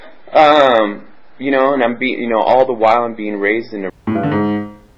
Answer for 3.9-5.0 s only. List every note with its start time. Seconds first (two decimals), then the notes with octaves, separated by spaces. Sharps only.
4.07 A2
4.15 G2
4.23 D3
4.31 G#2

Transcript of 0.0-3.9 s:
Um, you know, and I'm being, you know, all the while I'm being raised in a